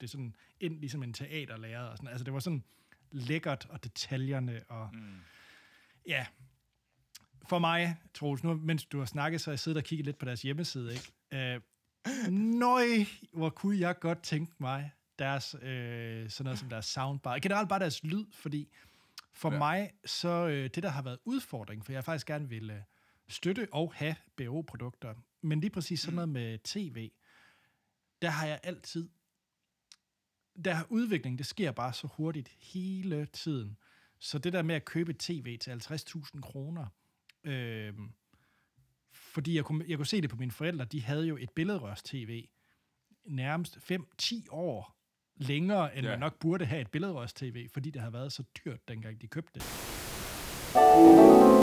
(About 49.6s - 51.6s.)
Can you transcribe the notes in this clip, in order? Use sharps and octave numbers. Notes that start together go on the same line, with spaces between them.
A4 D5 E5 F#5
E3
F#2 D#3 G3 G5
A3 C#4 E5 G5
B3
C4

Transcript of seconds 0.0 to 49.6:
det sådan ind ligesom en teaterlærer. Og sådan. Altså, det var sådan lækkert, og detaljerne, og mm. ja, for mig, Troels, nu mens du har snakket, så har jeg siddet og kigget lidt på deres hjemmeside, ikke? Øh, nøj, hvor kunne jeg godt tænke mig deres, øh, sådan noget som deres soundbar. Generelt bare deres lyd, fordi for ja. Mig, så øh, det, der har været udfordring, for jeg faktisk gerne vil øh, støtte og have BO-produkter, men lige præcis sådan noget med tv, der har jeg altid, der har udvikling, det sker bare så hurtigt hele tiden. Så det der med at købe tv til 50.000 kroner, øh, fordi jeg kunne, jeg kunne se det på mine forældre, de havde jo et billedrørs-tv nærmest 5-10 år længere, end Ja. man nok burde have et billedrørs-tv, fordi det havde været så dyrt, dengang de købte